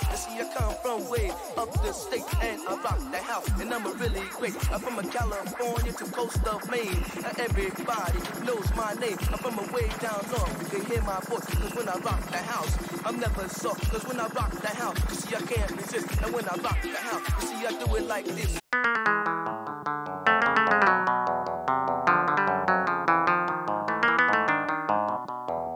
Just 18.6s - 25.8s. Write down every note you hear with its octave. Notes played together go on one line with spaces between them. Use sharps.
B3
A#3
A3
E3 G#3
E3
A2
D3
D3
F#2
F2 A3
C#3 A#3
A3
F2 G#3
G3
B2 F#3
B2
E2
E2
C3
E2
D3 F3
D3
G3
F#2
F2 F#3
C#3 F3
F2 E3
D#3 F3
D#3
G#2
E3 A3
A#3
E3
B3
G#2 A3
D#3 D4
D#3
G#2
B2
B2
E2